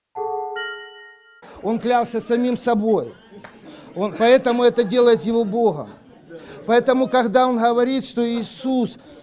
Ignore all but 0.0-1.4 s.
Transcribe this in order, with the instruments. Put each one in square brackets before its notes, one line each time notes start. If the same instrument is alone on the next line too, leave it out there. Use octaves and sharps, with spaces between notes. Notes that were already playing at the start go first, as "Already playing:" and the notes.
[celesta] G#4 A4 F#5 A5
F6 A#6 F#7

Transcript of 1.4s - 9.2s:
Он клялся самим собой. Он, поэтому это делает его Богом. Поэтому, когда он говорит, что Иисус,